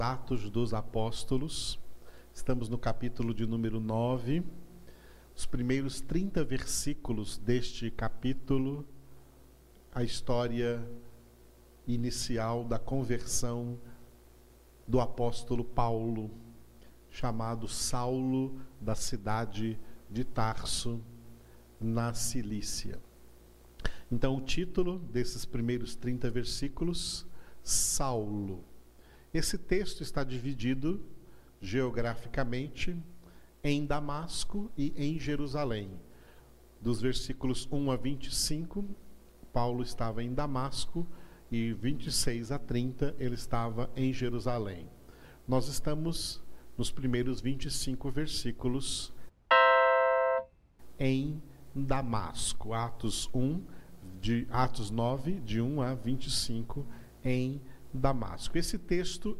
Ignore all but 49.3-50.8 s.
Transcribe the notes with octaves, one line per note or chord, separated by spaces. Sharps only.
C5 E5 A#5